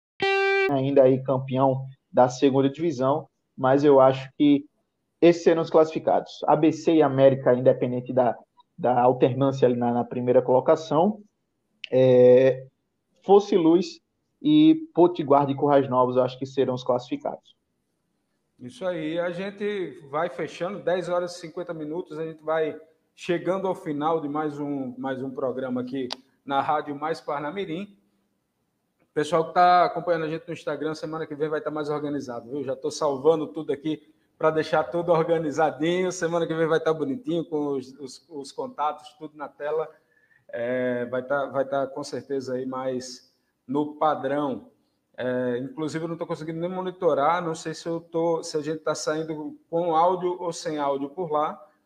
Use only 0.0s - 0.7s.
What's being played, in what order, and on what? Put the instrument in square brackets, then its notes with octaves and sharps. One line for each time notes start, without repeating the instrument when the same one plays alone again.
[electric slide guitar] G4